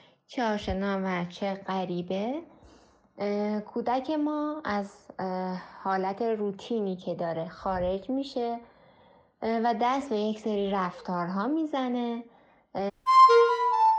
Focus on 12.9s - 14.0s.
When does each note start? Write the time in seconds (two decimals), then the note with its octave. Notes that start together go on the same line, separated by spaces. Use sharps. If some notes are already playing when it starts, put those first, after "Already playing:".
13.07 C6
13.29 A#4
13.48 B5
13.71 A5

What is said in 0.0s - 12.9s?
چه آشنا و چه غریبه کودک ما از حالت روتینی که داره خارج میشه و دست به یک سری رفتارها می‌زنه